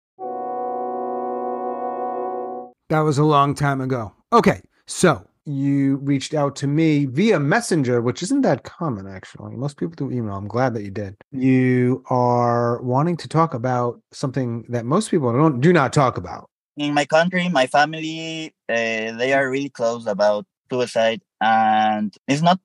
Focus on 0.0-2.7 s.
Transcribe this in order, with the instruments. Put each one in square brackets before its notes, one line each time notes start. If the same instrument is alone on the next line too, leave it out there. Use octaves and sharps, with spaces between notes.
[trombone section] D#2 B2 B3 C#4 F4 F#4